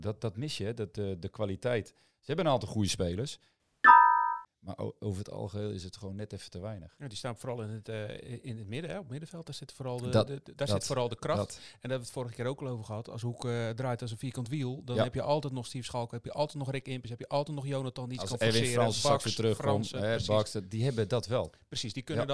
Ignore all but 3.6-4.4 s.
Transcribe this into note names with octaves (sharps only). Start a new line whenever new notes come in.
A#5 B5 D#6 E6 G6 A6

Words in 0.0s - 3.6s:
Dat, dat mis je, dat, eh, de kwaliteit. Ze hebben een aantal goede spelers.